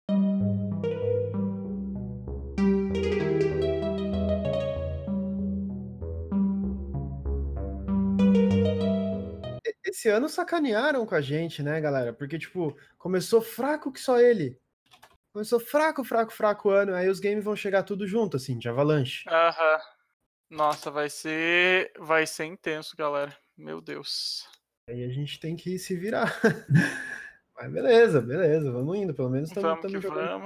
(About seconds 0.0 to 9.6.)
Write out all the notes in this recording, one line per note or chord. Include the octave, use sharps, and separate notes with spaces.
G3 D#5
G#2
E3
A#4
B4
G#2
G3
C#2
B2
C#2
G3 G4
E2 A#4
G#4
G4
D#3 E4
G4
E2
E5
G3 E5
D#5
E2 E5
D#5
C#3 C#5
D#5
C#5
E2
G3
E2
B2
E2
G3
C#2
C#3
C#2
G2
G3
G3 B4
A#4
G2 A#4
D#5
G3 E5
E2
B2 D#5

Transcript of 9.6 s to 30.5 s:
esse ano sacanearam com a gente, né, galera? Porque, tipo, começou fraco que só ele. Começou fraco, fraco, fraco o ano, aí os games vão chegar tudo junto, assim, de avalanche. Aham. Nossa, vai ser, vai ser intenso, galera. Meu Deus. Aí a gente tem que se virar. Mas beleza, beleza, vamos indo. Pelo menos estamos jogando vamos.